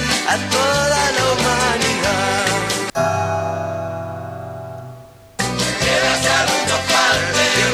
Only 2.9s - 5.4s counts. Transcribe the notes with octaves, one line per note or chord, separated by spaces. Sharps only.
G2 B2 E3 G#5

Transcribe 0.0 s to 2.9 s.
a toda la humanidad.